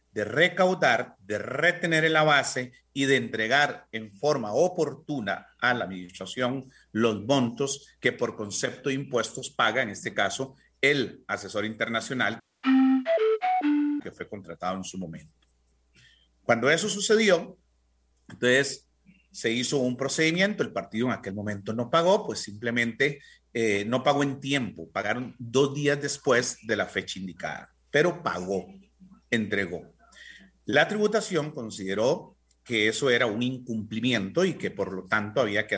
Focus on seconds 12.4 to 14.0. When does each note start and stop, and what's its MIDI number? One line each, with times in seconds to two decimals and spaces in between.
12.65 12.95 60
13.06 13.16 76
13.19 13.34 69
13.42 13.61 78
13.62 13.97 62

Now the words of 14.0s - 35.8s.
que fue contratado en su momento. Cuando eso sucedió, entonces se hizo un procedimiento, el partido en aquel momento no pagó, pues simplemente eh, no pagó en tiempo, pagaron dos días después de la fecha indicada, pero pagó, entregó. La tributación consideró que eso era un incumplimiento y que por lo tanto había que